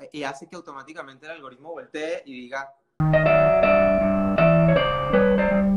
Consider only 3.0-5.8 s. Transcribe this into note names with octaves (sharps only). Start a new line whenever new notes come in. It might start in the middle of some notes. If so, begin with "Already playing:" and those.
Already playing: D#3
D#5
F#3 D5 E5
G2 D5 E5
G2
E3 D5 E5
C#5
C#3 C5 D5
G3 B4 C#5
C5 D5
G3